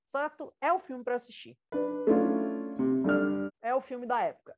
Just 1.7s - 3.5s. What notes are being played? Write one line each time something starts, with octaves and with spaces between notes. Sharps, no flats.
D4 B4
A3 C#4 D4 E4 F4
C3
G2 D3 D4 F6